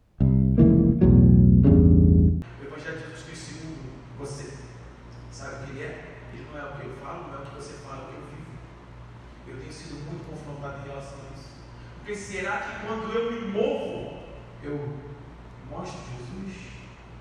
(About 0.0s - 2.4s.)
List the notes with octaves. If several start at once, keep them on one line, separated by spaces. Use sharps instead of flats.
C2
F1 C#2 E3 A#3
B1 E2 A2 F#3
A1 E2 G2 C#3